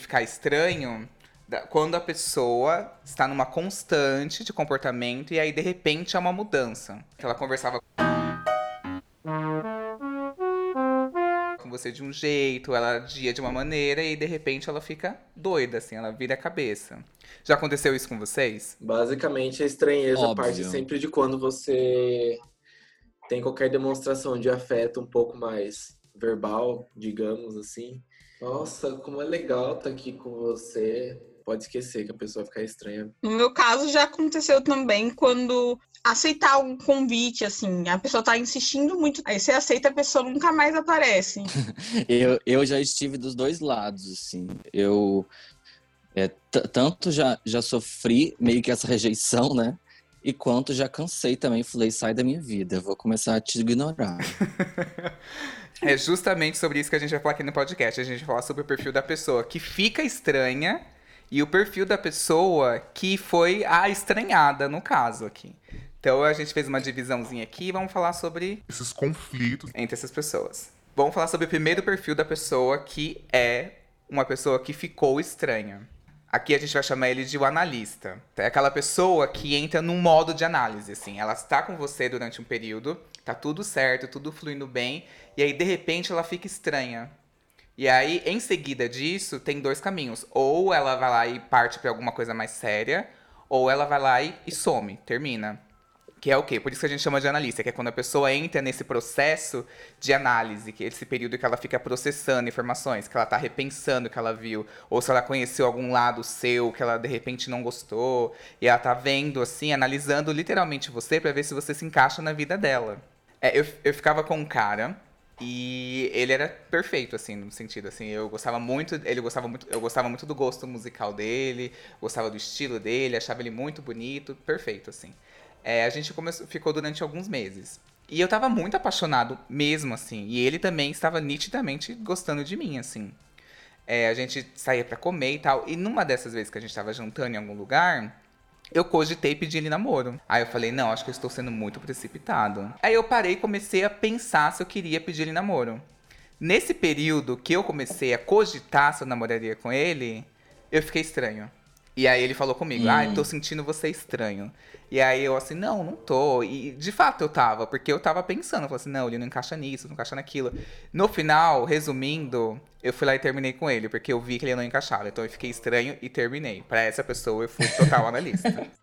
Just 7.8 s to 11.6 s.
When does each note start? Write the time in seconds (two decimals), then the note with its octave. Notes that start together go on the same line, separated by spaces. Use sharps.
7.98 D#2 B2 E3 D#4 D#6 G6
8.46 D#5 F#5
8.84 F#2
9.26 D#3
9.63 A3
10.01 C#4
10.40 F#4
10.75 C4
11.14 F4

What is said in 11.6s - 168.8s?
com você de um jeito, ela agia de uma maneira e de repente ela fica doida, assim, ela vira a cabeça. Já aconteceu isso com vocês? Basicamente, a estranheza Óbvio. parte sempre de quando você tem qualquer demonstração de afeto um pouco mais verbal, digamos assim. Nossa, como é legal estar aqui com você pode esquecer que a pessoa ficar estranha. No meu caso, já aconteceu também quando aceitar um convite, assim, a pessoa tá insistindo muito, aí você aceita, a pessoa nunca mais aparece. eu, eu já estive dos dois lados, assim. Eu é, tanto já, já sofri meio que essa rejeição, né? E quanto já cansei também, falei, sai da minha vida, vou começar a te ignorar. é justamente sobre isso que a gente vai falar aqui no podcast. A gente vai falar sobre o perfil da pessoa que fica estranha e o perfil da pessoa que foi a estranhada, no caso aqui. Então a gente fez uma divisãozinha aqui e vamos falar sobre esses conflitos entre essas pessoas. Vamos falar sobre o primeiro perfil da pessoa que é uma pessoa que ficou estranha. Aqui a gente vai chamar ele de o analista. É aquela pessoa que entra num modo de análise, assim. Ela está com você durante um período, tá tudo certo, tudo fluindo bem, e aí de repente ela fica estranha. E aí, em seguida disso, tem dois caminhos. Ou ela vai lá e parte para alguma coisa mais séria, ou ela vai lá e, e some, termina. Que é o quê? Por isso que a gente chama de analista, que é quando a pessoa entra nesse processo de análise, que é esse período que ela fica processando informações, que ela está repensando o que ela viu, ou se ela conheceu algum lado seu que ela de repente não gostou, e ela tá vendo assim, analisando literalmente você para ver se você se encaixa na vida dela. É, eu, eu ficava com um cara e ele era perfeito, assim, no sentido, assim, eu gostava muito, ele gostava muito, eu gostava muito do gosto musical dele, gostava do estilo dele, achava ele muito bonito, perfeito, assim. É, a gente começou, ficou durante alguns meses. E eu tava muito apaixonado mesmo, assim, e ele também estava nitidamente gostando de mim, assim. É, a gente saía para comer e tal, e numa dessas vezes que a gente tava jantando em algum lugar, eu cogitei pedir ele namoro. Aí eu falei, não, acho que eu estou sendo muito precipitado. Aí eu parei e comecei a pensar se eu queria pedir ele namoro. Nesse período que eu comecei a cogitar se eu namoraria com ele, eu fiquei estranho. E aí ele falou comigo, hum. ah, tô sentindo você estranho. E aí eu assim, não, não tô. E de fato eu tava, porque eu tava pensando, eu falei assim, não, ele não encaixa nisso, não encaixa naquilo. No final, resumindo, eu fui lá e terminei com ele, porque eu vi que ele não encaixava. Então eu fiquei estranho e terminei. Para essa pessoa eu fui total analista.